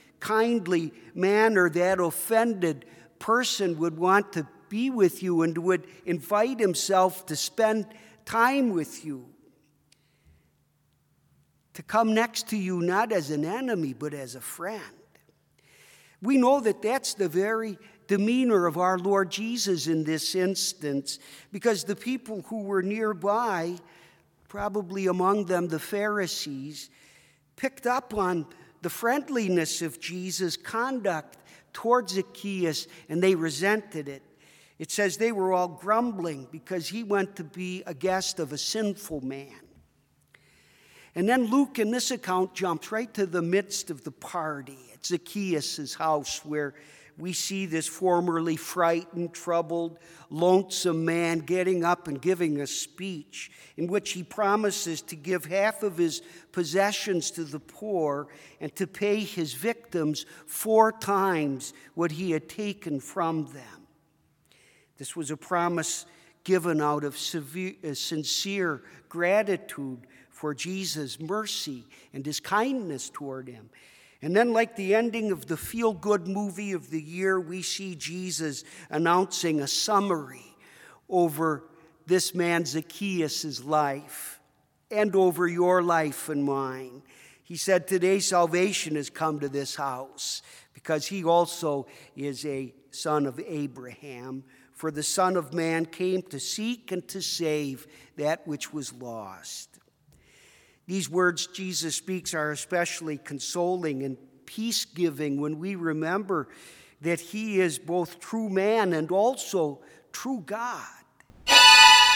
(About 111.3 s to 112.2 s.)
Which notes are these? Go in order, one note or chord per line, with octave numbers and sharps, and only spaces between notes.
A5 B5 D#6 F#6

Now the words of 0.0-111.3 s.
kindly manner, that offended person would want to be with you and would invite himself to spend time with you. To come next to you not as an enemy, but as a friend. We know that that's the very demeanor of our Lord Jesus in this instance, because the people who were nearby, probably among them the Pharisees, picked up on the friendliness of Jesus' conduct towards Zacchaeus and they resented it. It says they were all grumbling because he went to be a guest of a sinful man. And then Luke, in this account, jumps right to the midst of the party at Zacchaeus' house where we see this formerly frightened, troubled, lonesome man getting up and giving a speech in which he promises to give half of his possessions to the poor and to pay his victims four times what he had taken from them. This was a promise given out of severe, uh, sincere gratitude for Jesus' mercy and his kindness toward him. And then, like the ending of the feel good movie of the year, we see Jesus announcing a summary over this man Zacchaeus' life and over your life and mine. He said, Today salvation has come to this house because he also is a son of Abraham. For the Son of Man came to seek and to save that which was lost. These words Jesus speaks are especially consoling and peace giving when we remember that He is both true man and also true God.